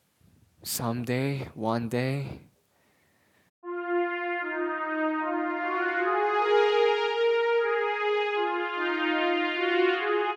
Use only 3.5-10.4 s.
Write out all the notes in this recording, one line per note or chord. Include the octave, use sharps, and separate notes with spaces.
F4
D#4
F4
F#4
G#4
A#4
G#4
F4
D#4
F4
F#4
G#4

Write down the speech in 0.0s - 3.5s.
someday one day